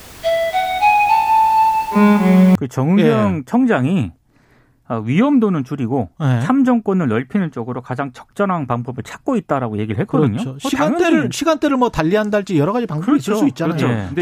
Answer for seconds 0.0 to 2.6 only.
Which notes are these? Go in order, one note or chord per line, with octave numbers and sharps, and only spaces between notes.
E5
F#5
G#5
A5
G#3
F#3